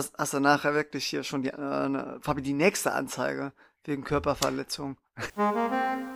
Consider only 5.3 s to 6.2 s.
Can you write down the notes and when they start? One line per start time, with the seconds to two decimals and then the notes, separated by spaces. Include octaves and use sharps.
5.38 G#3
5.55 A#3
5.71 C4